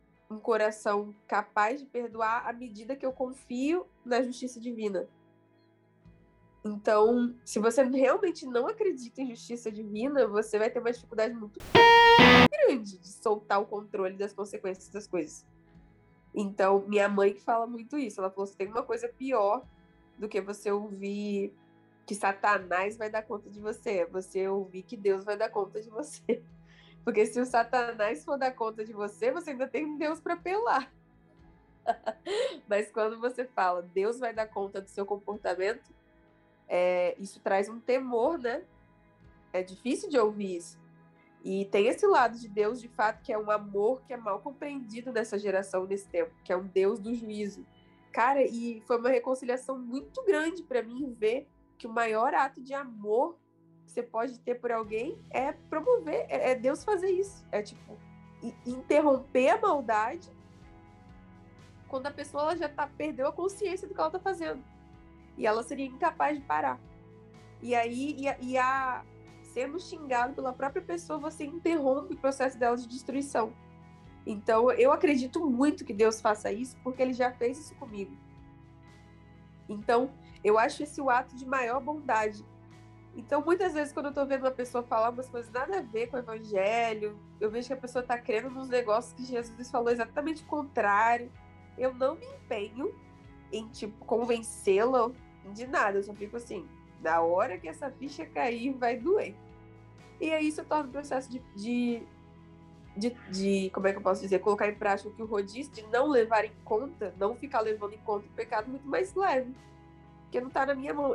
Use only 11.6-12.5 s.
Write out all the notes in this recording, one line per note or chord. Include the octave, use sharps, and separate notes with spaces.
A#4
F2 B3